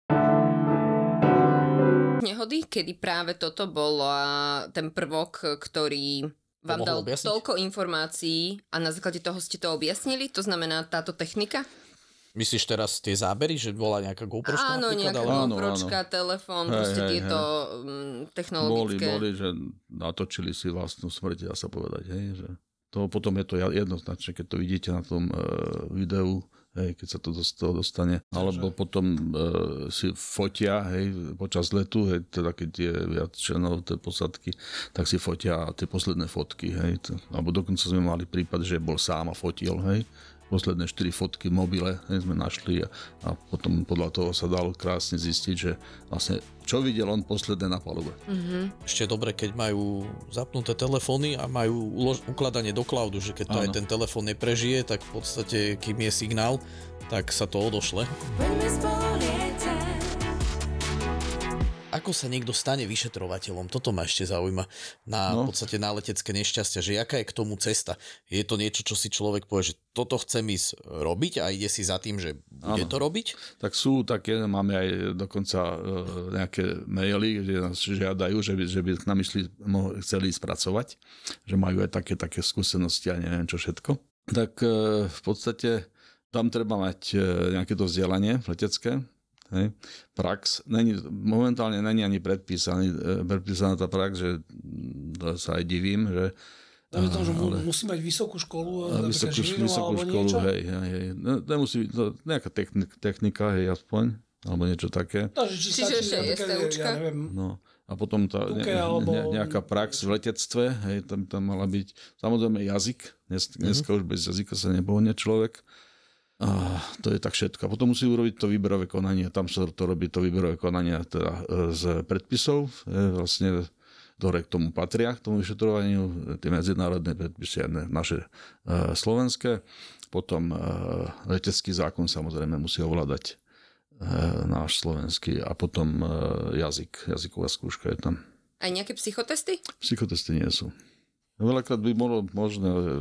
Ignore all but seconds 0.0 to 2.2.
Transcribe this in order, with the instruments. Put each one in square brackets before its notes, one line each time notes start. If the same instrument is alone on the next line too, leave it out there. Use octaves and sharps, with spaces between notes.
[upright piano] D3 [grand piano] E3 A3 E4 A4
[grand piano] E3 A3 E4 A4
[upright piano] D3 [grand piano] G3 C4 F#4 B4
[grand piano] G3 C4 F#4 B4